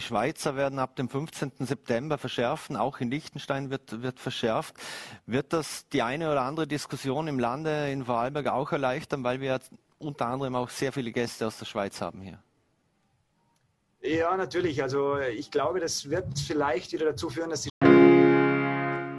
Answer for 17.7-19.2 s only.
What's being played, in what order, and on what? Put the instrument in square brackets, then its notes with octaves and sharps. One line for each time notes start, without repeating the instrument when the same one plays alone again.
[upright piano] C#3 F3 G#3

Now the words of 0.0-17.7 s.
Schweizer werden ab dem 15. September verschärfen, auch in Liechtenstein wird, wird verschärft. Wird das die eine oder andere Diskussion im Lande in Vorarlberg auch erleichtern, weil wir unter anderem auch sehr viele Gäste aus der Schweiz haben hier? Ja, natürlich. Also ich glaube, das wird vielleicht wieder dazu führen, dass die